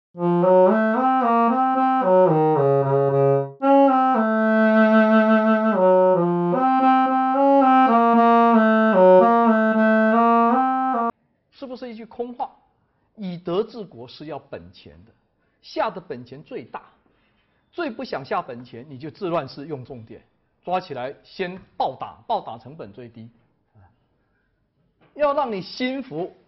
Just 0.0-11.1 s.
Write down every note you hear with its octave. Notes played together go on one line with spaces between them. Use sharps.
F3
F#3
A3
C4
A#3
C4
C4
F#3
D#3
C#3
C#3
C#3
C#4
C4
A3
F#3
F3
C4
C4
C4
C#4
C4
A#3
A#3
A3
F#3
A#3
A3
A3
A#3
C4
A#3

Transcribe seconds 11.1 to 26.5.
是不是一句空话？以德治国是要本钱的，下的本钱最大。最不想下本钱，你就治乱世用重点，抓起来先暴打，暴打成本最低。要让你心服，